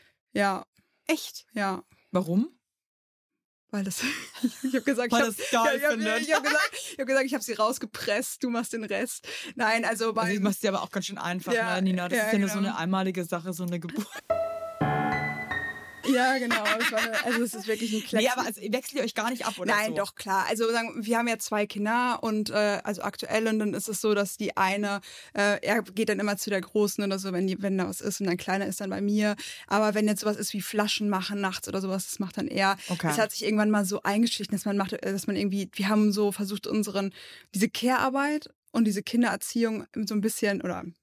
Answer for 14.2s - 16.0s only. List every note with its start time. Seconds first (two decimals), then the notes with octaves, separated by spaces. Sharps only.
14.30 E5
14.81 D2
15.12 B6
15.51 A#6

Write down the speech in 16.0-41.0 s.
ja genau, war also es ist wirklich ein Klecks. Nee, aber also wechselt ihr euch gar nicht ab, oder Nein, so? doch klar. Also sagen, wir haben ja zwei Kinder und äh, also aktuell und dann ist es so, dass die eine, äh, er geht dann immer zu der Großen oder so, wenn die, wenn da was ist und dann kleiner ist dann bei mir. Aber wenn jetzt sowas ist wie Flaschen machen nachts oder sowas, das macht dann er. Okay. Es hat sich irgendwann mal so eingeschlichen, dass man macht, dass man irgendwie, wir haben so versucht unseren diese Care-Arbeit und diese Kindererziehung so ein bisschen oder